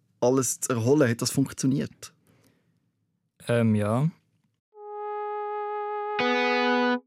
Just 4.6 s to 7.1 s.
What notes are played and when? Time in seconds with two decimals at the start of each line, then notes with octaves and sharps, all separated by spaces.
4.75 G#4
6.20 B3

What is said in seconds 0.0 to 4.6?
alles zu erholen. Hat das funktioniert? Ähm, ja,